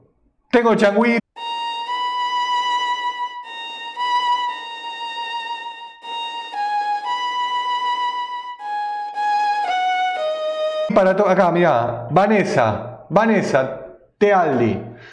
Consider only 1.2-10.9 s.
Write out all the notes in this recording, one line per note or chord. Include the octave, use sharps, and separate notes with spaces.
A#5
B5
A#5
B5
A#5
A#5
G#5
B5
G#5
G#5
F#5
D#5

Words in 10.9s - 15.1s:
para todo. Acá, mira. Vanessa. Vanessa. Tealdi.